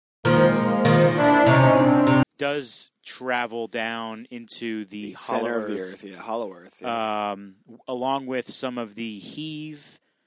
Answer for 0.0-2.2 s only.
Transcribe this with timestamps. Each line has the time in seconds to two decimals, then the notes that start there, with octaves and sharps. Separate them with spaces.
0.25 D#3 F3 G#3 A#3
0.85 D#3 F3
1.16 D4 E4
1.46 C3 C#4 D#4
1.76 C4 D4
2.07 C3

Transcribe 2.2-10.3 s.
Does travel down into the, The hollow center of the Earth, earth, yeah, hollow earth. Yeah. um, along with some of the HEAV